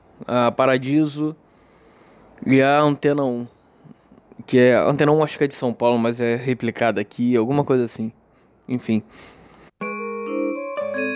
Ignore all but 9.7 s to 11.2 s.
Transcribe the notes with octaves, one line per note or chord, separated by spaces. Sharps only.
G#3 B4 C#6 D7
A#4
D4 E4 C5
C#5 C6
G#2 C#5 D5
C4 A4 G#6 D#7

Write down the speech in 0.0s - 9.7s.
a Paradiso e a Antena 1. Que é. A Antena 1 acho que é de São Paulo, mas é replicada aqui, alguma coisa assim. Enfim.